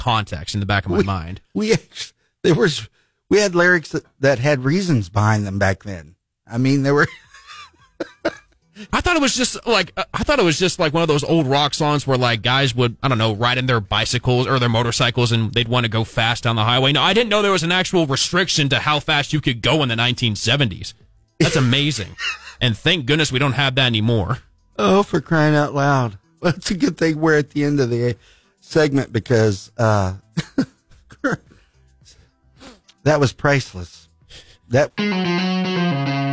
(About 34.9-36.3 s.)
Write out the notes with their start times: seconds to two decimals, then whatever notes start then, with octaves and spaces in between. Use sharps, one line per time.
34.99 G#3
35.12 F#3
35.25 F3
35.38 F#3
35.65 F#3
35.76 F3
35.91 C#3
36.06 C#3